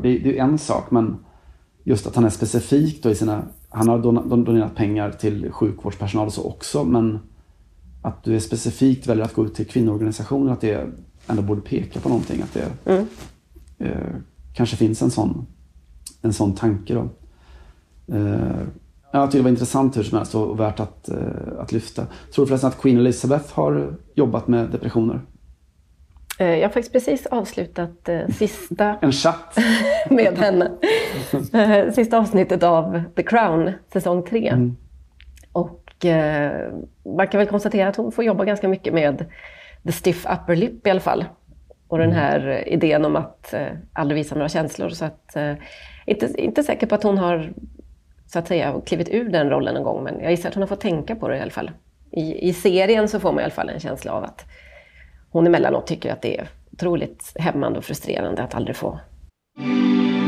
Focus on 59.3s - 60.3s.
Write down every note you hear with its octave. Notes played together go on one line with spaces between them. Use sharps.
C#3 G3 B3 D4 D6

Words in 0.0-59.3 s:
Det, det är en sak men just att han är specifik då i sina... Han har donerat pengar till sjukvårdspersonal och så också men att du är specifikt väljer att gå ut till kvinnoorganisationer, att det ändå borde peka på någonting. Att det mm. eh, kanske finns en sån, en sån tanke. Då. Eh, jag tycker det var intressant hur som helst och värt att, eh, att lyfta. Tror du förresten att Queen Elizabeth har jobbat med depressioner? Eh, jag har faktiskt precis avslutat eh, sista... en chatt? med henne. Sista avsnittet av The Crown, säsong 3. Mm. Och man kan väl konstatera att hon får jobba ganska mycket med the stiff upper lip i alla fall. Och den mm. här idén om att aldrig visa några känslor. Så att, inte, inte säker på att hon har så att säga klivit ur den rollen någon gång, men jag gissar att hon har fått tänka på det i alla fall. I, I serien så får man i alla fall en känsla av att hon emellanåt tycker att det är otroligt hämmande och frustrerande att aldrig få